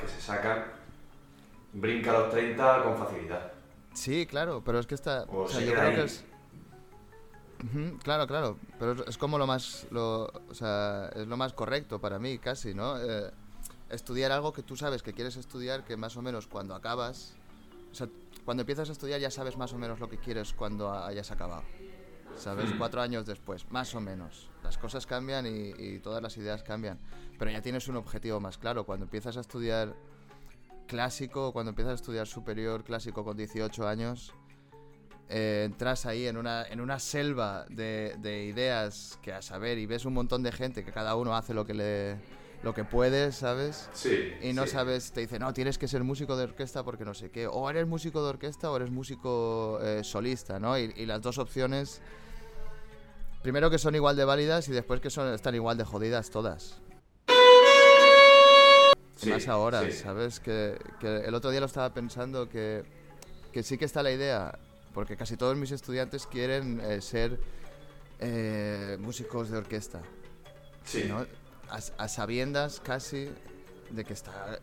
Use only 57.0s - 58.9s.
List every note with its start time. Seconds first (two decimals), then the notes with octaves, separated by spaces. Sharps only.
57.28 B4
57.64 C#5
57.98 C#5